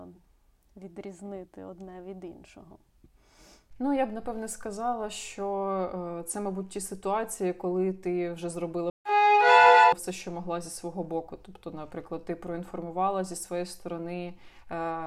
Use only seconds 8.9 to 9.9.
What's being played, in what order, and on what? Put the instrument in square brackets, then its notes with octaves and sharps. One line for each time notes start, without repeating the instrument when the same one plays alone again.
[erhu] G#4
[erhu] B4 [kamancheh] F5 A5